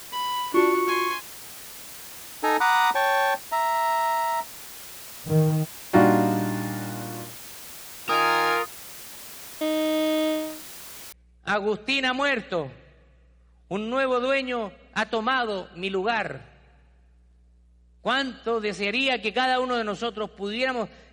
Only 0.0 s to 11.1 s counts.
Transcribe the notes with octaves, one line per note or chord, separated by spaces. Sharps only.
B5
D4 F4 F#4 C#6
G#5 C6
D#4 A4 G#5 A#5
F#5 A#5 B5 D6 D#6 F#6
C#5 G5 A5 C#6
E5 A#5
D#3
A#2 G3 D4 D#4 F4 F#4
D#3 F4 A#4 G#5 D#6
D#4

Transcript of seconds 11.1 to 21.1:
Agustín ha muerto, un nuevo dueño ha tomado mi lugar. ¿Cuánto desearía que cada uno de nosotros pudiéramos